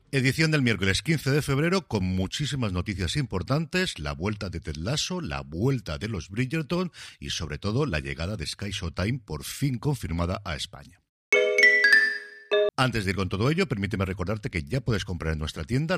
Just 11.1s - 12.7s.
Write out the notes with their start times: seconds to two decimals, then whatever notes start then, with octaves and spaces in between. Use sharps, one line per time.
11.32 G#4 B4 D#5 C#7
11.58 C#7
11.63 B6
11.84 G#6
11.93 A6
12.52 G#4 D#5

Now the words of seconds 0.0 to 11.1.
Edición del miércoles 15 de febrero con muchísimas noticias importantes, la vuelta de Ted Lasso, la vuelta de los Bridgerton y sobre todo la llegada de Sky Showtime por fin confirmada a España.